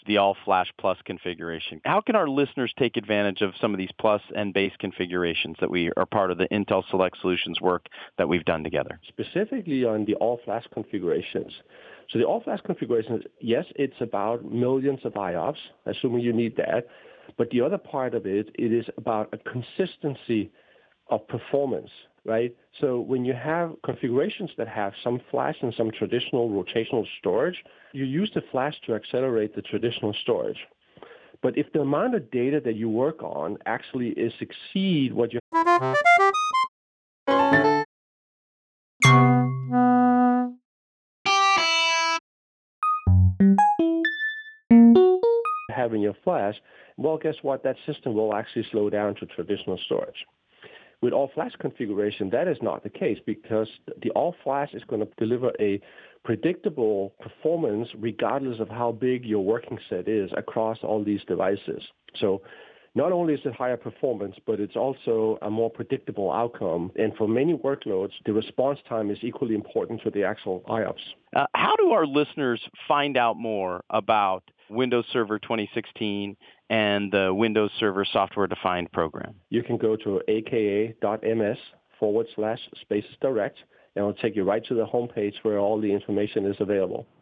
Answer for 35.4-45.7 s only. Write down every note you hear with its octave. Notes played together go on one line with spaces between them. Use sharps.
E4
F4
C3
D5
F5
G4
D#6
C6
C#4 B4 C6
A5
D3 E5 A6
A4
C3 B3 C#6 C7
B3
G4
E4
D#6
F#2
G3
G#5
E4
A6
A#3
F#4
A#4
D#6